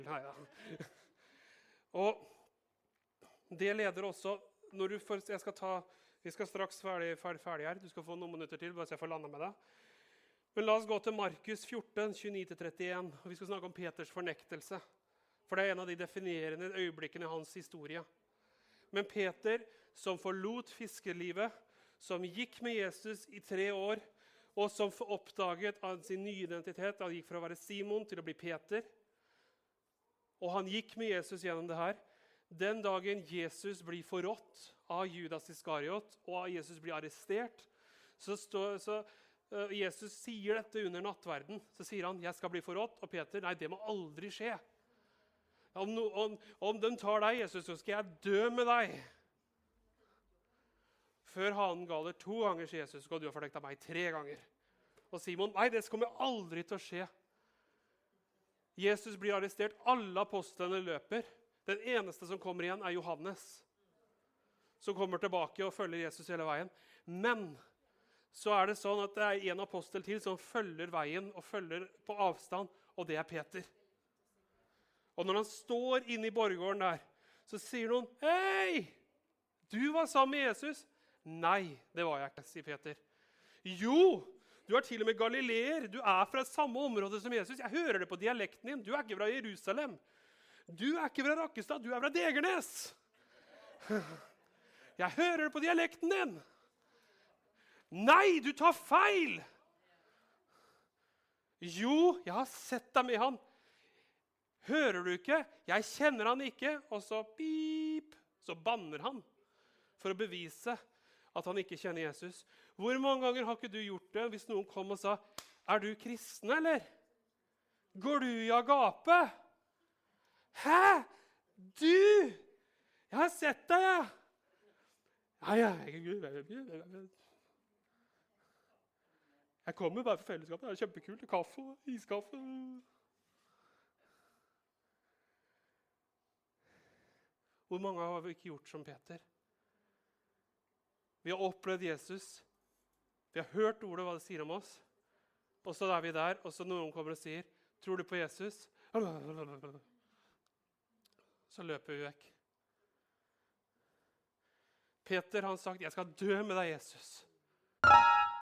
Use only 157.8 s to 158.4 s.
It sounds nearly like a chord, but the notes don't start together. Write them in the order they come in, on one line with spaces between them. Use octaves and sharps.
F6 E6 G#5 A#5